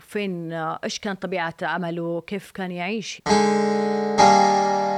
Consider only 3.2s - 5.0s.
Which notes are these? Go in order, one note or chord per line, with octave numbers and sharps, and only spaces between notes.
D3 G#3 D#4
D#3 G3 A#3 D4 G#4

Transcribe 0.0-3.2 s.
فين إيش كان طبيعة عمله؟ كيف كان يعيش